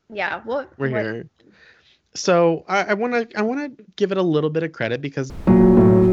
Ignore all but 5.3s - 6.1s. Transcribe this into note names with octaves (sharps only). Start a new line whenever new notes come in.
A#2 F#3
A2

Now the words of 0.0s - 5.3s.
Yeah, what we're what- here. So I want to I want to give it a little bit of credit because